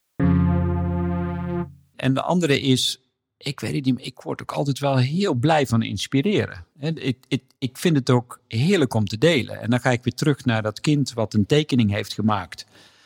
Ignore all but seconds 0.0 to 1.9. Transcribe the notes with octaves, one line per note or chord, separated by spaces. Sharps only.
F2 C#3 F3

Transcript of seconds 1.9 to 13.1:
En de andere is, ik weet het niet, ik word ook altijd wel heel blij van inspireren. Ik, ik, ik vind het ook heerlijk om te delen. En dan ga ik weer terug naar dat kind wat een tekening heeft gemaakt.